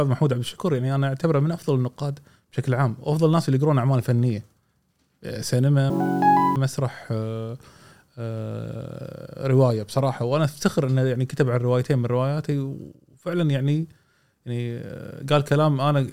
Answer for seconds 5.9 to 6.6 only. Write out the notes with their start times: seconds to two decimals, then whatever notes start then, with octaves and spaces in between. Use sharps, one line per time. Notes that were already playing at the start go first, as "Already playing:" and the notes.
Already playing: C#3 F#3 C#4 E4
6.00 F#5
6.22 G#5
6.37 B5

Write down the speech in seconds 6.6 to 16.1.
مسرح آه، رواية بصراحة. وأنا أفتخر إنه يعني كتب عن روايتين من رواياتي وفعلا يعني يعني قال كلام أنا